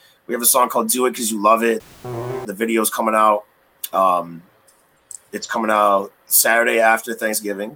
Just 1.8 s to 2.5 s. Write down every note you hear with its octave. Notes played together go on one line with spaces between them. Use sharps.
B2
A#2
B2
C3